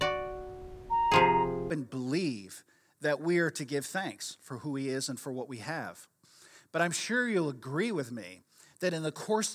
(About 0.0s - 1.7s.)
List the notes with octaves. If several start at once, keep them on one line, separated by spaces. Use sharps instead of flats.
F#4 D5
A#5
C3 F3 G#4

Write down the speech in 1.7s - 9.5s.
and believe that we are to give thanks for who He is and for what we have. But I'm sure you'll agree with me that in the course